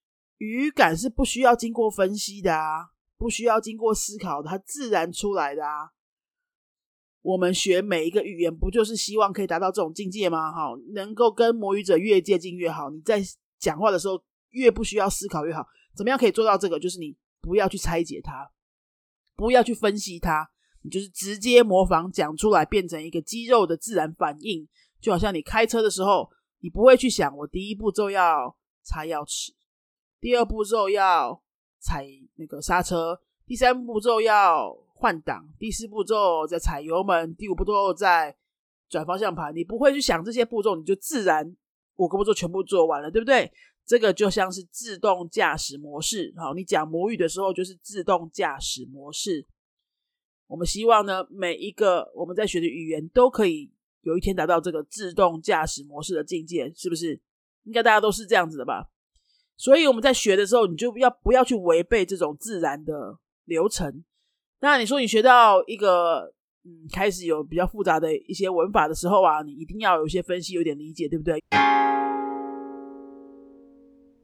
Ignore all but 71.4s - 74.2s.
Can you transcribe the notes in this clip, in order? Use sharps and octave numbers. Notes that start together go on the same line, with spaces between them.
A#3 C#4 F4 G4 G#4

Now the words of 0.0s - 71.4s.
语感是不需要经过分析的啊，不需要经过思考的，它自然出来的啊。我们学每一个语言，不就是希望可以达到这种境界吗？哈，能够跟母语者越接近越好。你在讲话的时候，越不需要思考越好。怎么样可以做到这个？就是你不要去拆解它，不要去分析它，你就是直接模仿讲出来，变成一个肌肉的自然反应，就好像你开车的时候。你不会去想，我第一步骤要插钥匙，第二步骤要踩那个刹车，第三步骤要换挡，第四步骤再踩油门，第五步骤再转方向盘。你不会去想这些步骤，你就自然五个步骤全部做完了，对不对？这个就像是自动驾驶模式。好，你讲母语的时候就是自动驾驶模式。我们希望呢，每一个我们在学的语言都可以。有一天达到这个自动驾驶模式的境界，是不是？应该大家都是这样子的吧？所以我们在学的时候，你就要不要去违背这种自然的流程？那，你说你学到一个嗯，开始有比较复杂的一些文法的时候啊，你一定要有一些分析，有点理解，对不对？